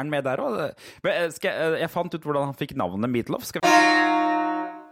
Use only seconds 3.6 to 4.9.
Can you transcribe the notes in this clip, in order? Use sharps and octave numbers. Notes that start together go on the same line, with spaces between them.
F#3 D#4 F4